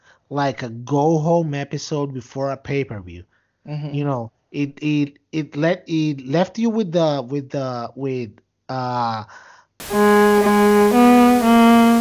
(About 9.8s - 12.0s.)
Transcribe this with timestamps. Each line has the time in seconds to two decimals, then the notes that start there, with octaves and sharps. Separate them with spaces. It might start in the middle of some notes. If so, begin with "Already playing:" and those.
9.92 G#3
10.43 G#3
10.94 B3
11.44 A#3